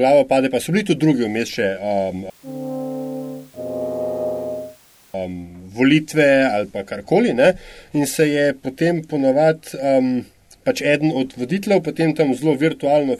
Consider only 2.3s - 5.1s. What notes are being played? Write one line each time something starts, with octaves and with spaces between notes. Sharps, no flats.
D3 C4
F2 B2 C4 G#4 D#5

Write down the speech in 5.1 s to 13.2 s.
um, volitve ali pa karkoli. Ne? In se je potem ponovadi um, pač eden od voditeljev potem tam zelo virtualno